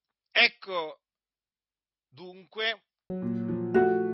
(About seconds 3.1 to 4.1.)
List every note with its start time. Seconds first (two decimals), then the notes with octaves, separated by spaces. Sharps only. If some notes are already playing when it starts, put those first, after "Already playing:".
Already playing: F#3
3.22 A#2
3.48 F3
3.74 A3 F#4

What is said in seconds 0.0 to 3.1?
ecco dunque